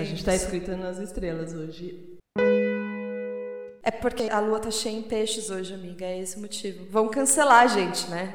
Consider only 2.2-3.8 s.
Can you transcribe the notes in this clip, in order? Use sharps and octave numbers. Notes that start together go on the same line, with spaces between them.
G#3 B4